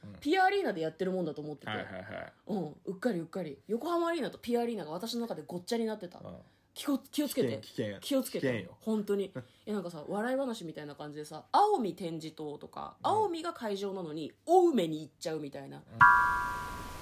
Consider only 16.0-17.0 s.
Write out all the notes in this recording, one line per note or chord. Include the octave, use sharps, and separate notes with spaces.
B5 C#6 D6 F6 G6 G#6